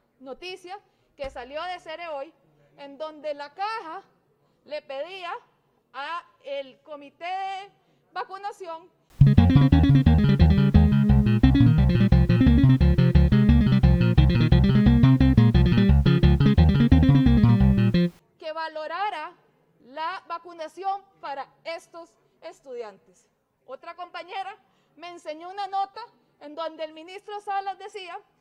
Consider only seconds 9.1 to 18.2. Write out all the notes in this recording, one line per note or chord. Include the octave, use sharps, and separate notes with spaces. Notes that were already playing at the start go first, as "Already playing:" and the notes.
C#3
G#3
F2 A#3
C4
C#3
C4
D#2 C#4
C#4
C#3
C4
D#2 A#3
G#3
C#3
G3
D#2 F3
G3
C#3
D#2 G#3
C#3
C2
A#2
C2 C4
C#4
A#2
D#3
C2 G3
F3
A#2
G3
C2 F3
A#2 F3
C4
C#2 A#3
C#4
C3
C4
C#2 F3
C3 F3
C#2 F3
C3 G#3
C#2 A#3
G#3
C3
G3
C2 F3
A#2
C2 D#3
F3
A#2
D#3
C2 F3
G3
C3
G#3
C2 A#3
C3 C4
C2 C4
A#2 G#3
C2 F3
F3
A#2
G3
C#2
C#3 F3
C#2 F3
C#3
G#3
D#2 F3
G3
C#3
A#3
D#2 C4
C4
C#3
C4
C2 A#3
G#3
A#2
G3
C2
A#2
F3